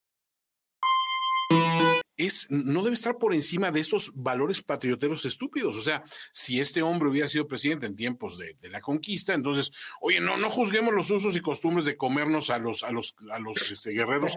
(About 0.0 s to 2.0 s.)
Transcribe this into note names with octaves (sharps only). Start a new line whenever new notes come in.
C6
C6
E3
B4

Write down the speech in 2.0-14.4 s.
no debe estar por encima de estos valores patrioteros estúpidos. O sea, si este hombre hubiera sido presidente en tiempos de, la conquista, entonces, oye, no, no juzguemos los usos y costumbres de comernos a los, a los, a los este, guerreros